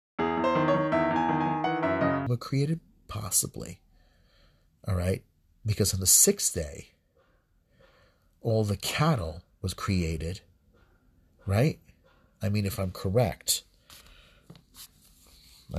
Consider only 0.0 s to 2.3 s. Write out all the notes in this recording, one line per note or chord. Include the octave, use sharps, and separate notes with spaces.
E2 G#4
E2
C5
D#3
C#5
D#3
E2 E5
E2
G#5
D#3
G#5
D#3
E3 F#5
F#2 E5
C#3 D#5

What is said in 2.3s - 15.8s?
were created? Possibly. All right, because on the sixth day, all the cattle was created, right? I mean, if I'm correct, I